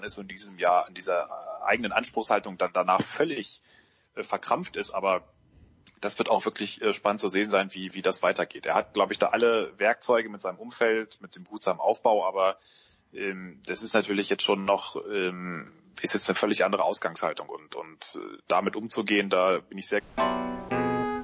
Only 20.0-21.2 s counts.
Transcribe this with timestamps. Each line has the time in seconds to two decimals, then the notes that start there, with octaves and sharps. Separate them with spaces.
20.18 F#3 B3 E4 G4 D5 E5 A5 C6
20.71 F2 B2 B3 G#4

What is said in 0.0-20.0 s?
ist und in diesem Jahr an dieser äh, eigenen Anspruchshaltung dann danach völlig äh, verkrampft ist. Aber das wird auch wirklich äh, spannend zu sehen sein, wie, wie das weitergeht. Er hat, glaube ich, da alle Werkzeuge mit seinem Umfeld, mit dem behutsamen Aufbau, aber ähm, das ist natürlich jetzt schon noch, ähm, ist jetzt eine völlig andere Ausgangshaltung und, und äh, damit umzugehen, da bin ich sehr